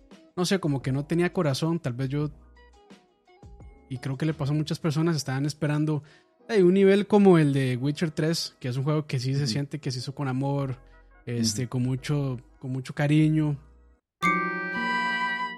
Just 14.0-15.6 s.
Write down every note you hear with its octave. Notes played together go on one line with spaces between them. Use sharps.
F3 F#3 D#4 G4 D6 C7 C#7
A#3 B5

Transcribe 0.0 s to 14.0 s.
no sé, como que no tenía corazón, tal vez yo y creo que le pasó a muchas personas, estaban esperando hey, un nivel como el de Witcher 3, que es un juego que sí se siente que se hizo con amor, este, con, mucho, con mucho cariño.